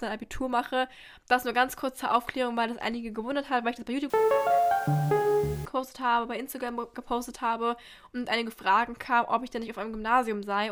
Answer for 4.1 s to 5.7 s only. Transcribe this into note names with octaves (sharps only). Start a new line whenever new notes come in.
A4
C#5
F5
G5
D3
G#4
D2